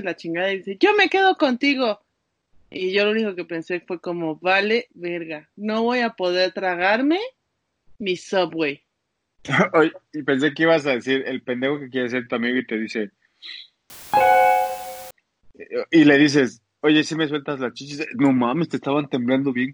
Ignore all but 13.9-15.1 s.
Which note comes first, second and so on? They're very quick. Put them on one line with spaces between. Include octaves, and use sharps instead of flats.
G#5 C5 F#5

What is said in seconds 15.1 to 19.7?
y le dices, oye, si me sueltas las chichis, no mames, te estaban temblando bien